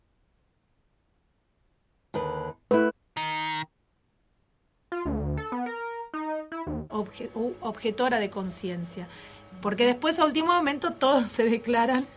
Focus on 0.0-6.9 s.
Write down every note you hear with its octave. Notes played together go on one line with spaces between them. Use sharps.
D#2 D3 B4
A3 E4 B4
D#3
F4
D2
A4
B3
A#4
D#4
E4
D#2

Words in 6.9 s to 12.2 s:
o obje- u objetora de conciencia. Porque después, a último momento, todos se declaran.